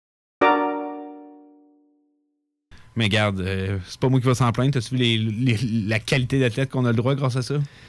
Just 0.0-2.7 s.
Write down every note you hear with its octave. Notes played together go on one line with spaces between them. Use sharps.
D4 F#4 A#4 D5 A#5 D6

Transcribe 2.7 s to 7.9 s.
Mais garde, euh, c'est pas moi qui va s'en plaindre. T'as-tu vu les- les- la qualité d'athlète qu'on a le droit grâce à ça?